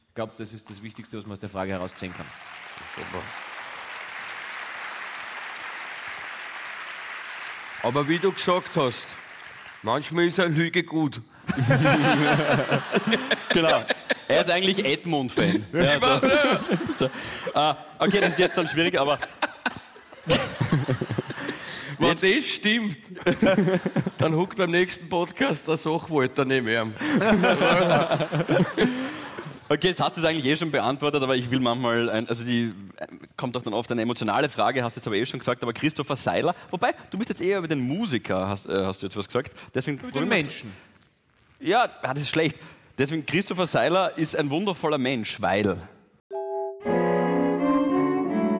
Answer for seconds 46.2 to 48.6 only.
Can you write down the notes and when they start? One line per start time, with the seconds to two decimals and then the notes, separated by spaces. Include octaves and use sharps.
46.31 G4 E5 G#5
46.85 F3 B3 G#4 C#5 D5
47.25 C#4 D5
47.60 C#4 D4 C5 F5 C6
47.92 D3 F#4
48.27 F#3 G#3 A3 D4 E4 F5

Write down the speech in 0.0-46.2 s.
glaube, das ist das Wichtigste, was man aus der Frage herausziehen kann. Aber wie du gesagt hast, manchmal ist eine Lüge gut. Genau. Er ist eigentlich Edmund-Fan. Ja, so. so. Äh, okay, das ist jetzt dann schwierig, aber Wenn das stimmt, dann huckt beim nächsten Podcast der Sachwalter neben ihm. Okay, jetzt hast du es eigentlich eh schon beantwortet, aber ich will manchmal, ein, also die kommt auch dann oft eine emotionale Frage, hast du jetzt aber eh schon gesagt, aber Christopher Seiler, wobei, du bist jetzt eher über den Musiker, hast, äh, hast du jetzt was gesagt. Deswegen Mit den Menschen. Ja, ah, das ist schlecht. Deswegen Christopher Seiler ist ein wundervoller Mensch, weil.